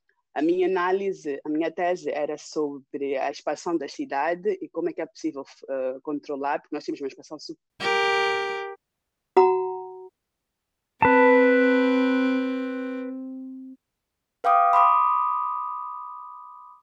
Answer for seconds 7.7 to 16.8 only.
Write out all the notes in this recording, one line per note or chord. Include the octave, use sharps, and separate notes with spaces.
G4 A#4
F#4 F#5 A#5
C4 B4 A5
B4 F5 G5 D6 D#6
B5 C6 D6 D#6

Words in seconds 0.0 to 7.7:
a minha análise, a minha tese era sobre a expansão da cidade e como é que é possível uh, controlar, porque nós temos uma expansão